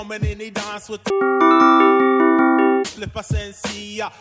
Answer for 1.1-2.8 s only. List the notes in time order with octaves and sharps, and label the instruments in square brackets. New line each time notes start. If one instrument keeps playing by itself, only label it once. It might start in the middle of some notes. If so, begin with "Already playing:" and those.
Already playing: [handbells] G4
C4
E4 D6
E6
C4 D6
G4
C4
E4
C4
G4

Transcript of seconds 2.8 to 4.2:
flipper sensei. Uh,